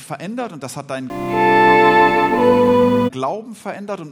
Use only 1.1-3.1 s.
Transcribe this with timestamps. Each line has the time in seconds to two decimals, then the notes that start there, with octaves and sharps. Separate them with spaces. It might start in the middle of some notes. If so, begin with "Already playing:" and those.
Already playing: C3 G3 D4 F4
1.34 A4
2.35 A2 G3 B3 B4
2.69 B4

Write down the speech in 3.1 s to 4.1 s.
Glauben verändert und